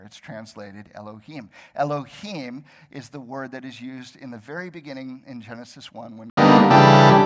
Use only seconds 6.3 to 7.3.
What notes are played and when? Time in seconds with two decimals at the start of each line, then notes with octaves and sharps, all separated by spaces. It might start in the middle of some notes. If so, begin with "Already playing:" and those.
6.37 D3 G3 A#3 B3 D#4
6.70 C#3 E3 G3 D4 G4 A4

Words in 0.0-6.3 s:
It's translated Elohim. Elohim is the word that is used in the very beginning in Genesis 1 when